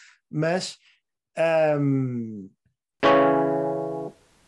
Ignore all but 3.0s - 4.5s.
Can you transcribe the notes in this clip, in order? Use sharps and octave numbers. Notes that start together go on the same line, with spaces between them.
C#3 E3 C#4 C#5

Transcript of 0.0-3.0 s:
mas um,